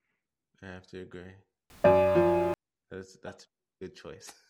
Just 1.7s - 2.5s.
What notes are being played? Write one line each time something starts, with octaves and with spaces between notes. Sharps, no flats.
F#2 D5
F3